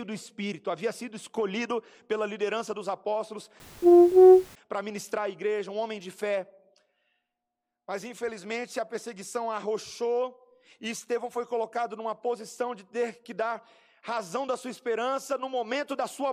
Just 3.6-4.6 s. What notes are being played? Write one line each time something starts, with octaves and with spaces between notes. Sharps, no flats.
F4
F#4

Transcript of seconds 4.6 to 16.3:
para ministrar a igreja, um homem de fé. Mas infelizmente a perseguição arrochou e Estevão foi colocado numa posição de ter que dar razão da sua esperança no momento da sua